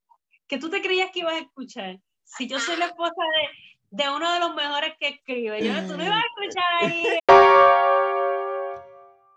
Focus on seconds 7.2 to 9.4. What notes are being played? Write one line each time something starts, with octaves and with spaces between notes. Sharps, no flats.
G4 C#5 F5 A#5 C#6 D6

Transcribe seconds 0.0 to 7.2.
que tú te creías que ibas a escuchar. Si yo soy la esposa de, de uno de los mejores que escribe, yo, tú no ibas a escuchar ahí